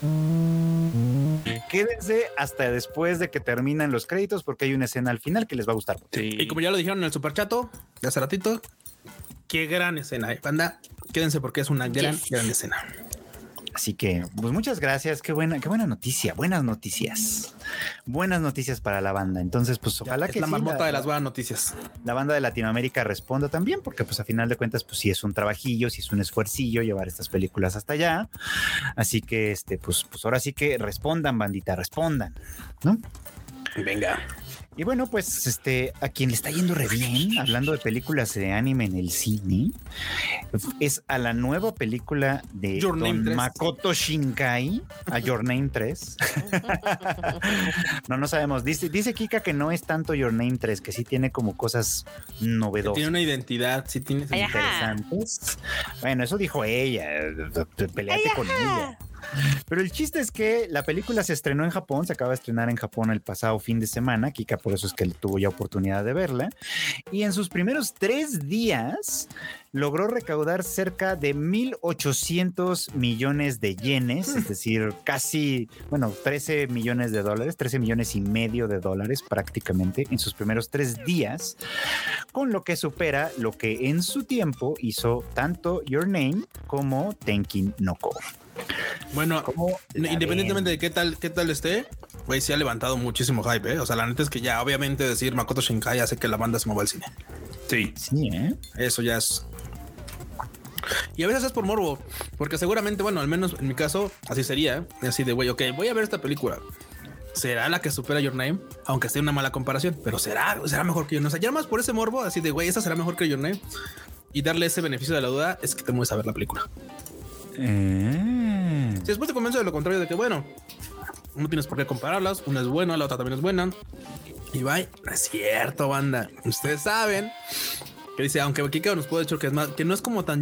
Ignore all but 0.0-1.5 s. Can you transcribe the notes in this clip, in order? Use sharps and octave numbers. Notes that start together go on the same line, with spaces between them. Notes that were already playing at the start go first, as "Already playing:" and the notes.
D3
D#3
E3
A#2
B2
C#3
D#3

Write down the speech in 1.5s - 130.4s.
Quédense hasta después de que terminan los créditos, porque hay una escena al final que les va a gustar. Sí. Y como ya lo dijeron en el superchato de hace ratito, qué gran escena, eh. banda. Quédense porque es una gran, Yes. gran escena. Así que, pues muchas gracias. Qué buena, qué buena noticia. Buenas noticias. Buenas noticias para la banda. Entonces, pues ojalá es que la sí, marmota la- de las buenas noticias. la banda de Latinoamérica responda también, porque pues a final de cuentas, pues sí es un trabajillo, sí es un esfuercillo llevar estas películas hasta allá. Así que, este, pues, pues ahora sí que respondan, bandita, respondan, ¿no? Venga. Y bueno, pues este, a quien le está yendo re bien, hablando de películas de anime en el cine, es a la nueva película de Your Name Don 3. Makoto Shinkai, a Your Name 3. no, no sabemos. Dice, dice Kika que no es tanto Your Name 3, que sí tiene como cosas novedosas. Tiene una identidad, sí tiene. Interesantes. Bueno, eso dijo ella. Peleate con ella. Pero el chiste es que la película se estrenó en Japón, se acaba de estrenar en Japón el pasado fin de semana. Kika, por eso es que tuvo ya oportunidad de verla. Y en sus primeros tres días logró recaudar cerca de 1.800 millones de yenes, es decir, casi, bueno, 13 millones de dólares, 13 millones y medio de dólares prácticamente en sus primeros tres días, con lo que supera lo que en su tiempo hizo tanto Your Name como Tenkin no Ko. Bueno, ¿Cómo la independientemente de qué tal, qué tal esté, güey, sí ha levantado muchísimo hype, ¿eh? O sea, la neta es que ya, obviamente, decir Makoto Shinkai hace que la banda se mueva al cine. Sí. Sí, ¿eh? Eso ya es. Y a veces es por morbo, porque seguramente, bueno, al menos en mi caso, así sería. Así de, güey, ok, voy a ver esta película. ¿Será la que supera Your Name? Aunque sea una mala comparación, pero será, será mejor que Your Name. O sea, ya más por ese morbo, así de, güey, esa será mejor que Your Name. Y darle ese beneficio de la duda es que te mueves a ver la película. Eh. Si después te convenzo de lo contrario, de que, bueno, no tienes por qué compararlas, una es buena, la otra también es buena. Y bye, no es cierto, banda. Ustedes saben que dice, aunque Kika nos puede decir que es más, que no es como tan